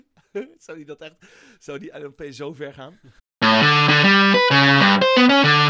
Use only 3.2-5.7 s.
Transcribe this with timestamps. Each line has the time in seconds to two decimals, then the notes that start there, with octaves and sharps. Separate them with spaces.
3.42 A2
3.62 D3
3.89 D3
4.04 G3
4.34 B4
4.51 C#3
4.80 G2
5.02 C5
5.17 B3
5.29 C#4
5.44 D3